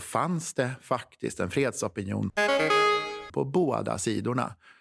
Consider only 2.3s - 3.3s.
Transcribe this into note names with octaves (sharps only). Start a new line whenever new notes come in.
G#3
C#4
D#3
G#4